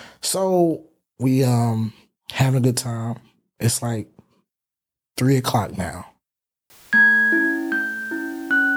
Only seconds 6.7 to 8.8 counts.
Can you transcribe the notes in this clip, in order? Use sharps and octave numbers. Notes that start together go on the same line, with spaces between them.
A3 G#6
C#4 E4
A3 G6
C#4 E4
C#4 F#6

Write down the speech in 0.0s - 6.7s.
So we um having a good time. It's like three o'clock now.